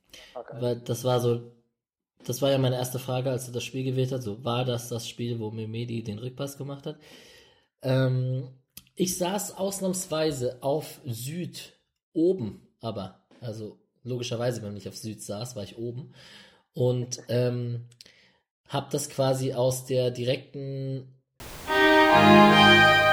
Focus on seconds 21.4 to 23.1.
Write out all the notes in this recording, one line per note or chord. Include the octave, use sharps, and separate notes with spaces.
D#4 G4
G#2 D#3 F4 G#4
D#5 G5